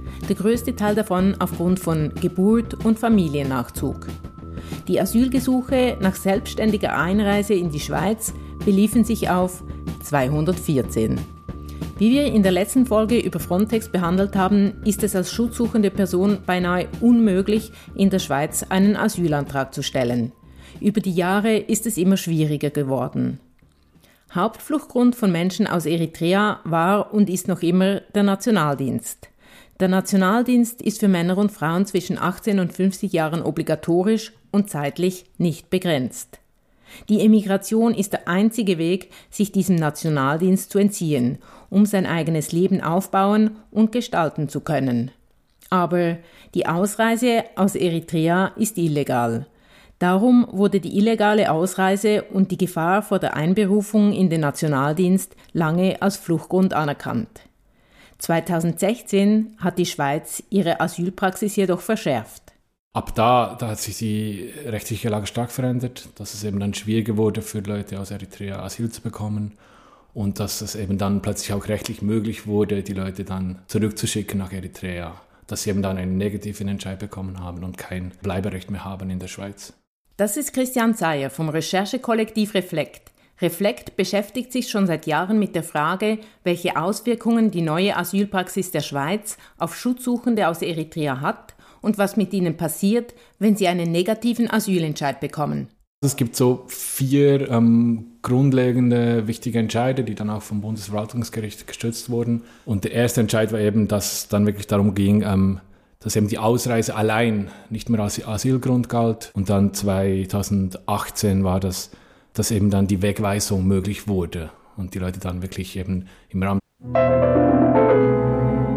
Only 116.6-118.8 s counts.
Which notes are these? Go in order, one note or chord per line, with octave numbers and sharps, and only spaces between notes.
E2 B2 B3
C5 E5
C5 E5
B4 D5
D4 F4
C4 E4
C4 E4
A4 C5
C2 B2 A3 C4 G#4 B4